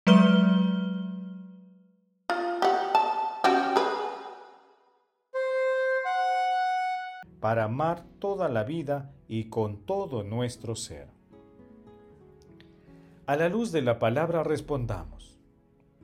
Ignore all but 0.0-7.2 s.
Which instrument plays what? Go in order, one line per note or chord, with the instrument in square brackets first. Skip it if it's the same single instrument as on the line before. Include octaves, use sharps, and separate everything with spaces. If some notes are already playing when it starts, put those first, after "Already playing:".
[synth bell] F#3 G#3 B4 F6 G7
[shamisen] F4
G4 F#5
A5
C#4 F#4 G4
G#4 B4
[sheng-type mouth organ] C5
F#5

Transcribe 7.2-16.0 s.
para amar toda la vida y con todo nuestro ser. A la luz de la palabra respondamos.